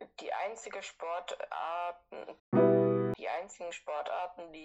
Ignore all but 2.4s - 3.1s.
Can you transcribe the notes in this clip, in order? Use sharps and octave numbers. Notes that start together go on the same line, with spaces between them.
B2 G3 B3 E4